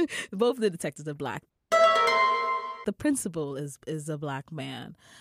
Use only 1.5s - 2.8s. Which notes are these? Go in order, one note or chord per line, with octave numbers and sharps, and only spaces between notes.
E5
C#5
A#4
C6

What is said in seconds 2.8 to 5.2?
The principal is is a black man.